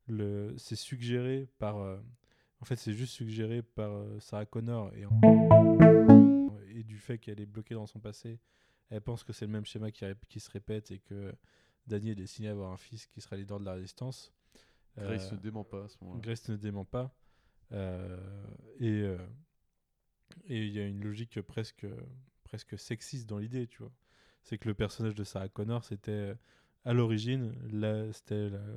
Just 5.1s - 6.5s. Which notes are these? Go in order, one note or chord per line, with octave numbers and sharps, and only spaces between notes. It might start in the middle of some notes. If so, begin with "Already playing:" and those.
Already playing: A2
E3 A3
A2 E4
E3 A3
A2 C#4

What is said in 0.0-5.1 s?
c'est suggéré par. euh, en fait, c'est juste suggéré par euh, Sarah Connor